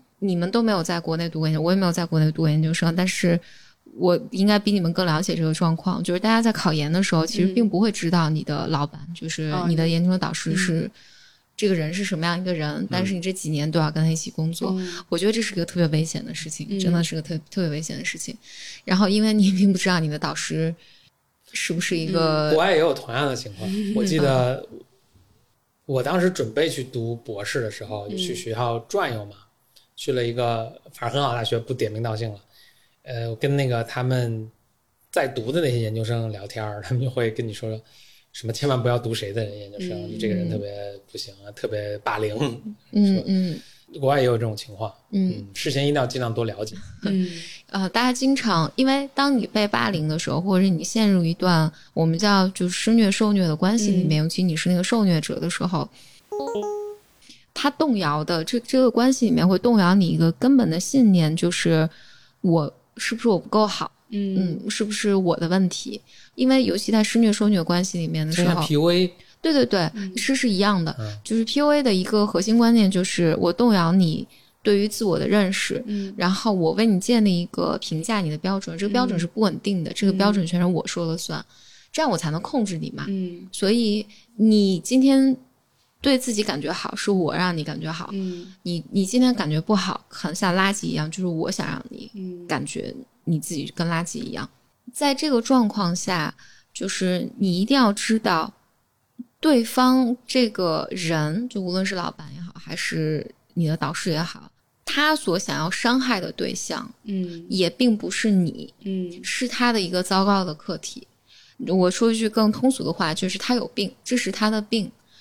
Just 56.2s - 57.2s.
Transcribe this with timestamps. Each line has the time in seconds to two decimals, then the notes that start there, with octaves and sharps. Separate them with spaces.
56.32 G#4
56.40 C#4
56.47 A#4
56.55 G#3
56.62 G#4